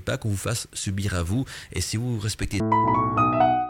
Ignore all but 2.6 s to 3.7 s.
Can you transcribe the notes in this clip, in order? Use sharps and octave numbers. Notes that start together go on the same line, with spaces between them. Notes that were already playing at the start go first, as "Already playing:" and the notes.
Already playing: A2
B5
B1 B5
C#6
B1 D#6
E5
F#5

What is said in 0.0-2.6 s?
pas qu'on vous fasse subir à vous. Et si vous respectez